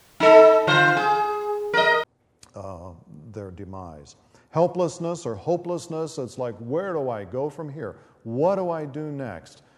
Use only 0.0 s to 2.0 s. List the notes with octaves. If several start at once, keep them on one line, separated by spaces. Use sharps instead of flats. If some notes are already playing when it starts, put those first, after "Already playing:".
D#4 A4
D3 F4 C5
G#4
A#4 D#5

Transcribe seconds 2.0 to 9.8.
uh, their demise. Helplessness or hopelessness, it's like, where do I go from here? What do I do next?